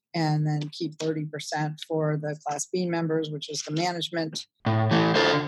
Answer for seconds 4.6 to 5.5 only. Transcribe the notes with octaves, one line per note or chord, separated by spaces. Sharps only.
A2
E3 A3
D3 A4 C5